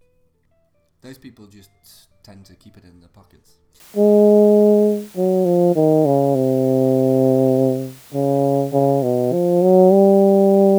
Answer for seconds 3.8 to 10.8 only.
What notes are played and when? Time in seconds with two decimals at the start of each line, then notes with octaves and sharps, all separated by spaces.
3.97 G#3
5.17 F#3
5.45 F3
5.76 D#3
6.06 C#3
6.35 C3
8.14 C#3
8.73 C#3
9.03 B2
9.33 F3
9.62 F#3
9.92 G3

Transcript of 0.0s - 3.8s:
Those people just tend to keep it in their pockets.